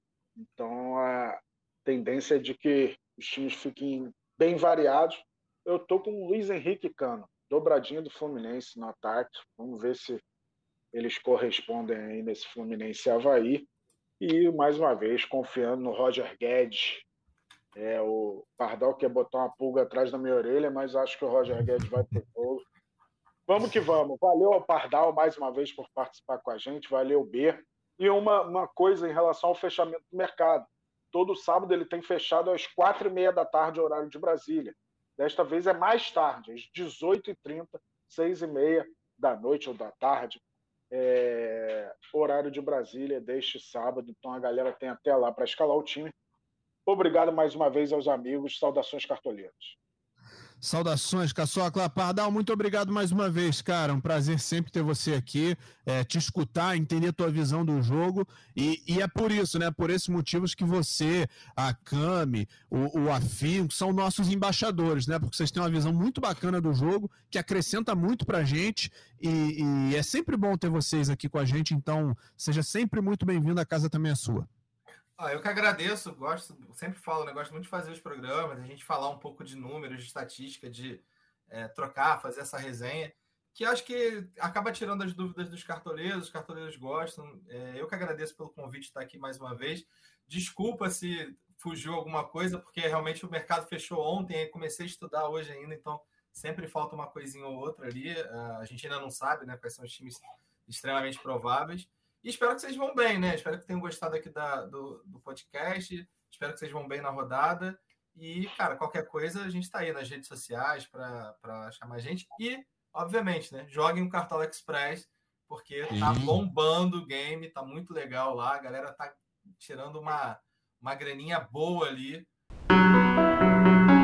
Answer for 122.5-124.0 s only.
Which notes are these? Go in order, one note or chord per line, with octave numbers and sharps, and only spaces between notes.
F#3
B3
E4
F#3
F#3
C#4